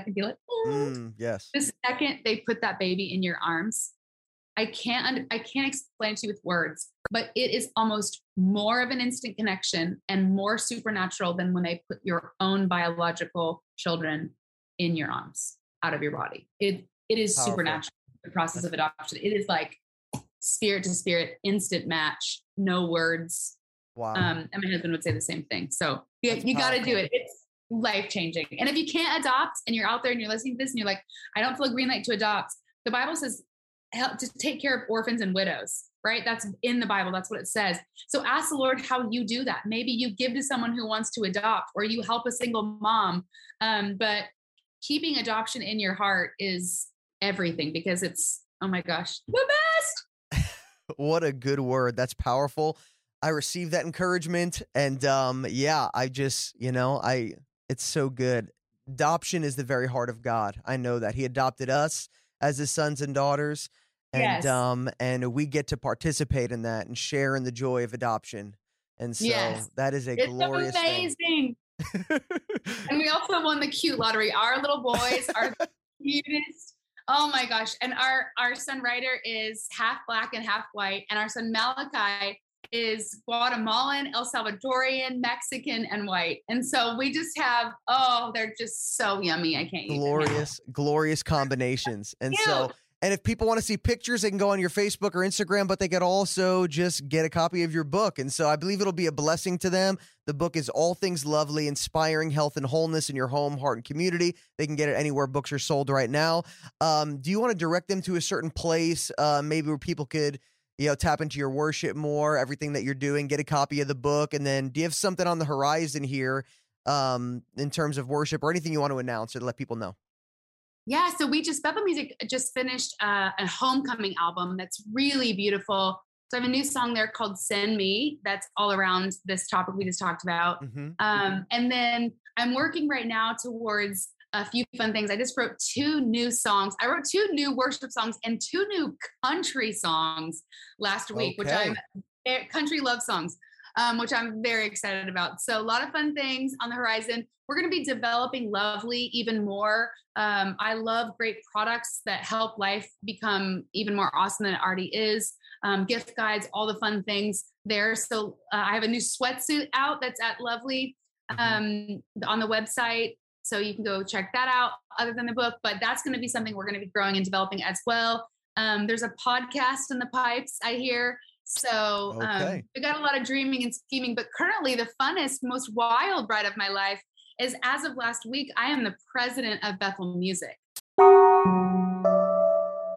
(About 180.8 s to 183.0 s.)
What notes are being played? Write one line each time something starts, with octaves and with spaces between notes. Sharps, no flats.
G4 F#5 A#5 C#6 D#6
F#3
D5 E5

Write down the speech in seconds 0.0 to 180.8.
I can feel it. Mm, yes. The second they put that baby in your arms, I can't I can't explain to you with words, but it is almost more of an instant connection and more supernatural than when they put your own biological children in your arms out of your body. It it is Powerful. supernatural the process of adoption. It is like spirit to spirit, instant match, no words. Wow. Um, and my husband would say the same thing. So you, you got to do it. It's life changing. And if you can't adopt and you're out there and you're listening to this and you're like, I don't feel a green light to adopt, the Bible says help to take care of orphans and widows right that's in the bible that's what it says so ask the lord how you do that maybe you give to someone who wants to adopt or you help a single mom um, but keeping adoption in your heart is everything because it's oh my gosh the best what a good word. That's powerful. I received that encouragement and um yeah i just you know i it's so good. Adoption is the very heart of god. I know that. He adopted us as his sons and daughters and yes. um and we get to participate in that and share in the joy of adoption. And so yes. that is a it's glorious amazing. And we also won the cute lottery. Our little boys are the cutest Oh my gosh. And our our son Ryder is half black and half white. And our son Malachi is Guatemalan, El Salvadorian, Mexican, and white. And so we just have, oh, they're just so yummy. I can't glorious, glorious combinations. And so and if people want to see pictures, they can go on your Facebook or Instagram, but they could also just get a copy of your book. And so I believe it'll be a blessing to them. The book is All Things Lovely, Inspiring Health and Wholeness in Your Home, Heart, and Community. They can get it anywhere books are sold right now. Um, do you want to direct them to a certain place, uh, maybe where people could, you know, tap into your worship more, everything that you're doing, get a copy of the book? And then do you have something on the horizon here um, in terms of worship or anything you want to announce or to let people know? Yeah, so we just Bethel Music just finished uh, a homecoming album that's really beautiful. So I have a new song there called "Send Me." That's all around this topic we just talked about. Mm-hmm. Um, and then I'm working right now towards a few fun things. I just wrote two new songs. I wrote two new worship songs and two new country songs last week, okay. which I'm eh, country love songs um, which I'm very excited about. So, a lot of fun things on the horizon. We're going to be developing Lovely even more. Um, I love great products that help life become even more awesome than it already is. Um, gift guides, all the fun things there. So, uh, I have a new sweatsuit out that's at Lovely mm-hmm. um, on the website. So, you can go check that out other than the book, but that's going to be something we're going to be growing and developing as well. Um, there's a podcast in the pipes, I hear. So um, okay. um, we got a lot of dreaming and scheming, but currently the funnest, most wild ride of my life is as of last week, I am the president of Bethel Music.